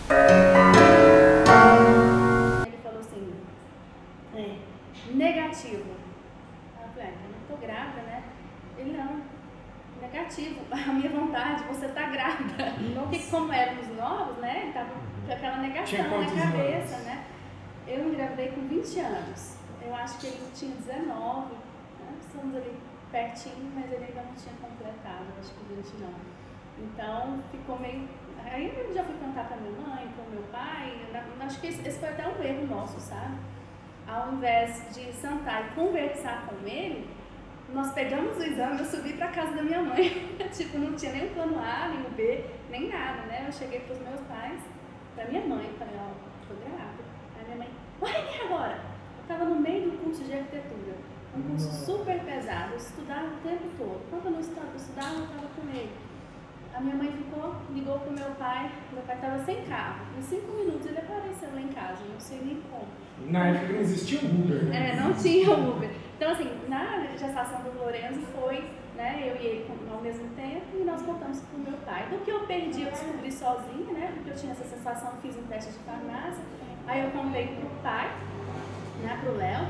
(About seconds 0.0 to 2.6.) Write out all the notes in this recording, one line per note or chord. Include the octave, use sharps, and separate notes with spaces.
C#3 D#5
F#3 C#5
F#2 B5
C#3 A3 D#4 E4
A#2 A3 F#4 A#4 F5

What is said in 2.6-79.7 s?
ele falou assim, é, negativo. Eu falei, ah, eu não tô grávida, né? Ele não, negativo. A minha vontade, você tá grávida. Porque como éramos novos, né? Ele tava com aquela negação na cabeça, anos? né? Eu engravidei com 20 anos. eu acho que ele tinha 19, né? estamos ali pertinho, mas ele ainda não tinha completado, acho que 20 não. Então ficou meio. Aí eu já fui contar pra minha mãe, pro meu pai, acho que esse foi até um erro nosso, sabe? Ao invés de sentar e conversar com ele, nós pegamos o exame, eu subi pra casa da minha mãe. tipo, não tinha nem o plano A, nem o B, nem nada, né? Eu cheguei pros meus pais, pra minha mãe, falei, ó, tô grávida. Aí minha mãe, olha aqui agora! Eu tava no meio do curso de arquitetura. Um curso super pesado, eu estudava o tempo todo. Quando eu não estudava, eu estudava, eu estava com ele. A minha mãe ficou, ligou pro meu pai, meu pai estava sem carro. Em cinco minutos ele apareceu lá em casa, não sei nem como. Na época não existia o Uber. né? É, não tinha Uber. Então, assim, na gestação do Lorenzo foi, né, eu e ele ao mesmo tempo e nós voltamos pro meu pai. Do que eu perdi, eu descobri sozinha, né, porque eu tinha essa sensação, fiz um teste de farmácia. Aí eu contei pro pai, né, pro Léo,